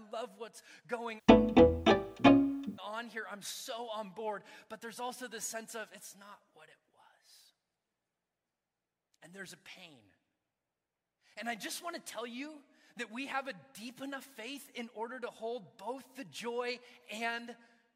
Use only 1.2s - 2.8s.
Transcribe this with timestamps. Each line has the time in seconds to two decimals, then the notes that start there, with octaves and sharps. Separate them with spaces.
1.29 A3 B3 D4 E4
1.57 E2 E3
1.87 E4 G4 G#4 D5
2.25 C#4 F4 C#5 D#5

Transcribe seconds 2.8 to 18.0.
on here. I'm so on board. But there's also this sense of, it's not what it was. And there's a pain and I just want to tell you that we have a deep enough faith in order to hold both the joy and